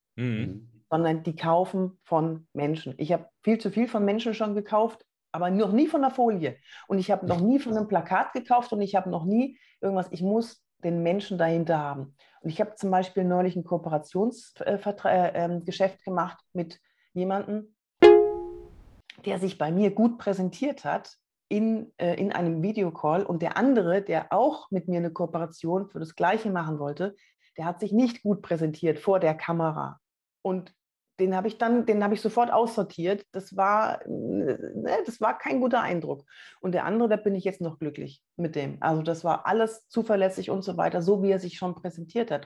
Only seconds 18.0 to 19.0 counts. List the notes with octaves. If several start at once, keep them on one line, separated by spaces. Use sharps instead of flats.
F4 G#4